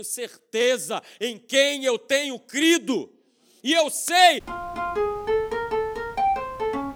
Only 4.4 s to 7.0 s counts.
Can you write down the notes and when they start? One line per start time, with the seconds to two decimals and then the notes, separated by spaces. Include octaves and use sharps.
4.47 F4
4.76 F4
4.95 G#4
5.27 A4
5.51 A#4
5.71 A4
5.96 A#4
6.17 G5
6.36 C5
6.60 A4
6.73 C#4